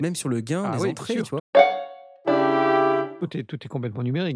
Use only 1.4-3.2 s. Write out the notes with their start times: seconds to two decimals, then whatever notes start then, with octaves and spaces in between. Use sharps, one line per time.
1.55 C#5 F5 F#5
2.27 C#3 D4 E4 G4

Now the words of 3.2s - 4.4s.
tout, est, tout est complètement numérique.